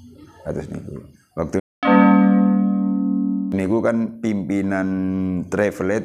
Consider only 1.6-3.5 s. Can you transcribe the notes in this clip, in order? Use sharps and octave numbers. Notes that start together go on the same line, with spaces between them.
G3 A#3 C#4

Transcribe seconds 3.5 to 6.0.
niku kan pimpinan travelnya